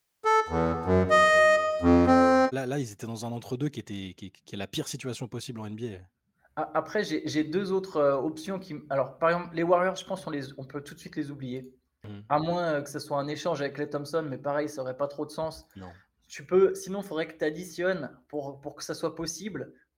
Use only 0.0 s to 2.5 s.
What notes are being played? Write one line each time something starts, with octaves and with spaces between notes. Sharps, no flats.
A4
E2
F#2
D#5
F2
C4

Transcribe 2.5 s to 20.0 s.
Là, là ils étaient dans un entre-deux qui, était, qui, est la pire situation possible en NBA. Après, j'ai deux autres euh, options qui. Alors, par exemple, les Warriors, je pense qu'on on peut tout de suite les oublier. Mmh. À moins que ce soit un échange avec les Thompson, mais pareil, ça n'aurait pas trop de sens. Non tu peux, sinon, il faudrait que tu additionnes, pour, pour que ça soit possible,